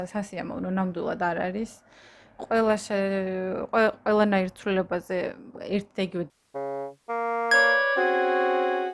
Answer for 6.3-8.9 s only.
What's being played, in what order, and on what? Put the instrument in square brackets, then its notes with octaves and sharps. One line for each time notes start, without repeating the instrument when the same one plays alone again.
[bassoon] C#3
A#3
[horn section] B4 C#5 D5 [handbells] G#6
[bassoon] C4 [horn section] C#4 F#4 G#4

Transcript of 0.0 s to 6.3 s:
სასიამოვნო ნამდვილად არ არის. ყველა ყველანაირ ცვლილებაზე ერთ-ეგივე